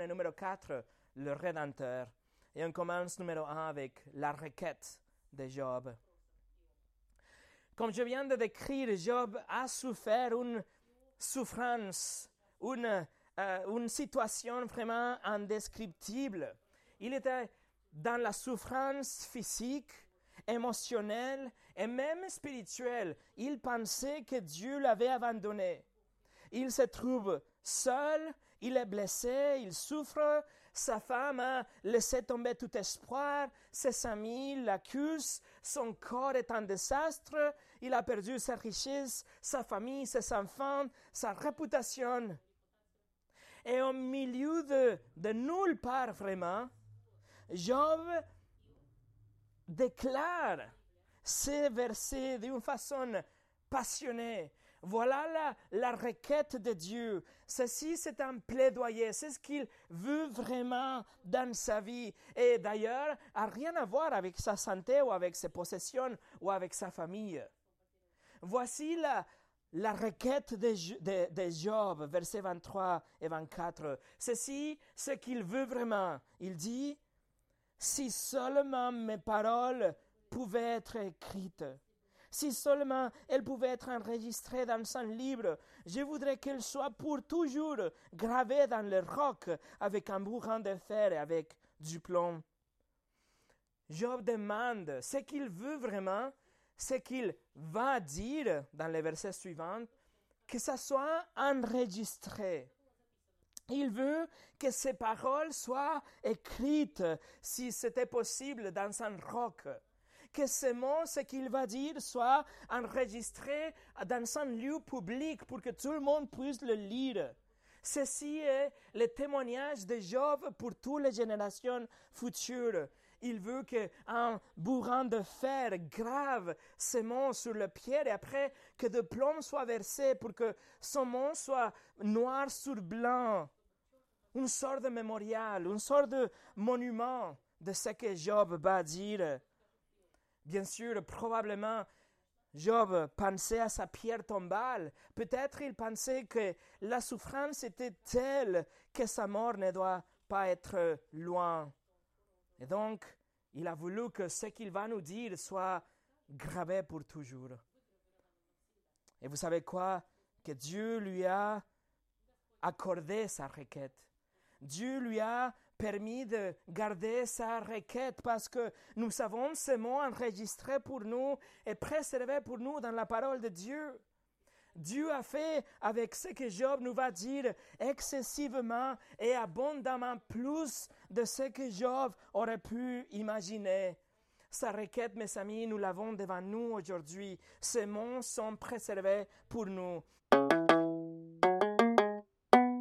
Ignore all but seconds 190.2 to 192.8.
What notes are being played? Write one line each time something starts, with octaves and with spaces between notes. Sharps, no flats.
C#3 C#4
E3
E3
F#3
G#3
A#3
G#3
B3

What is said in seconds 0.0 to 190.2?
Et numéro quatre, le Rédempteur. Et on commence numéro un avec la requête de Job. Comme je viens de décrire, Job a souffert une souffrance, une, euh, une situation vraiment indescriptible. Il était dans la souffrance physique, émotionnelle et même spirituelle. Il pensait que Dieu l'avait abandonné. Il se trouve seul, il est blessé, il souffre, sa femme a laissé tomber tout espoir, ses amis l'accusent, son corps est un désastre, il a perdu sa richesse, sa famille, ses enfants, sa réputation. Et au milieu de, de nulle part vraiment, Job déclare ces versets d'une façon passionnée. Voilà la, requête de Dieu. Ceci, c'est un plaidoyer. C'est ce qu'il veut vraiment dans sa vie. Et d'ailleurs, a rien à voir avec sa santé ou avec ses possessions ou avec sa famille. Voici la, la requête de, de, Job, versets 23 et 24. Ceci, ce qu'il veut vraiment. Il dit, si seulement mes paroles pouvaient être écrites si seulement elle pouvait être enregistrée dans un livre, je voudrais qu'elle soit pour toujours gravée dans le roc avec un bourrin de fer et avec du plomb. Job demande ce qu'il veut vraiment, ce qu'il va dire dans les versets suivants, que ça soit enregistré. Il veut que ces paroles soient écrites, si c'était possible, dans un roc que ce mot, ce qu'il va dire, soit enregistré dans un lieu public pour que tout le monde puisse le lire. Ceci est le témoignage de Job pour toutes les générations futures. Il veut qu'un bourrin de fer grave ce mot sur le pierre et après que de plomb soit versé pour que son mot soit noir sur blanc. Une sorte de mémorial, une sorte de monument de ce que Job va dire. Bien sûr, probablement, Job pensait à sa pierre tombale. Peut-être il pensait que la souffrance était telle que sa mort ne doit pas être loin. Et donc, il a voulu que ce qu'il va nous dire soit gravé pour toujours. Et vous savez quoi? Que Dieu lui a accordé sa requête. Dieu lui a permis de garder sa requête parce que nous avons ces mots enregistrés pour nous et préservés pour nous dans la parole de Dieu. Dieu a fait avec ce que Job nous va dire excessivement et abondamment plus de ce que Job aurait pu imaginer. Sa requête, mes amis, nous l'avons devant nous aujourd'hui. Ces mots sont préservés pour nous.